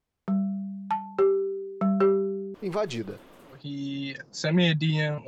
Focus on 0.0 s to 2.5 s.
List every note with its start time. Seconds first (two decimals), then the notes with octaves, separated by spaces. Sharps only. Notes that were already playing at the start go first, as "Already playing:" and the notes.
0.28 G3
0.91 A5
1.19 G4
1.81 G3
2.00 G4